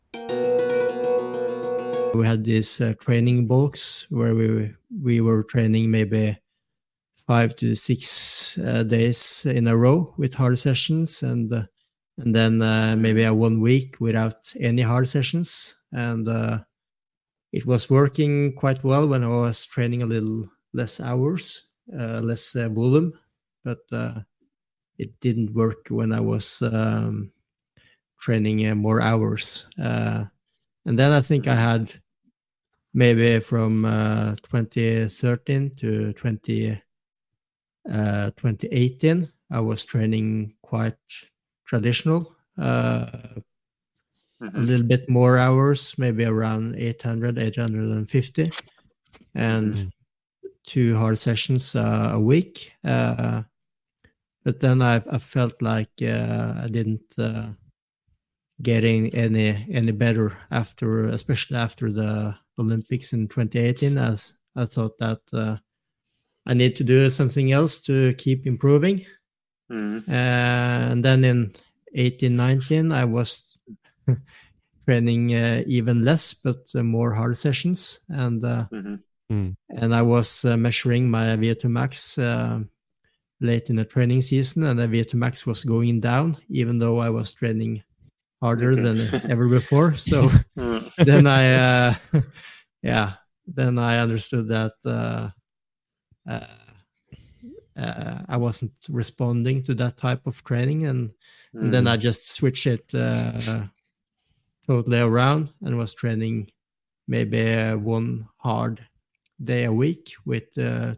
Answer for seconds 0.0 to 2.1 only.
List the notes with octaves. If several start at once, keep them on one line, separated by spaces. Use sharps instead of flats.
A#3 G5
B2 A#5
F#3
B2 B4
A#3 A#4
B4
B2
F#3
B2
A#3
B2
F#3
B2
A#3 C#5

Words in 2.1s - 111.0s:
we had these uh, training bulks where we we were training maybe five to six uh, days in a row with hard sessions and and then uh, maybe a one week without any hard sessions, and uh, it was working quite well when I was training a little less hours, uh, less uh, volume, but uh, it didn't work when I was um, training uh, more hours. and then I think I had maybe from 2013 to 20, 2018, I was training quite traditional. Uh, mm-hmm. A little bit more hours, maybe around 800, 850, and mm-hmm. two hard sessions uh, a week. Uh, but then I, I felt like uh, I didn't uh, getting any any better after, especially after the Olympics in 2018. As I thought that uh, I need to do something else to keep improving. Mm. and then in 18, 19, I was training uh, even less, but uh, more hard sessions. And uh, mm-hmm. mm. and I was uh, measuring my VO2 max uh, late in the training season, and the VO2 max was going down, even though I was training harder than ever before. So then I, uh, yeah, then I understood that uh, I wasn't responding to that type of training, and, mm. and then I mm. just switched it uh, totally around and was training maybe uh, one hard day a week with uh,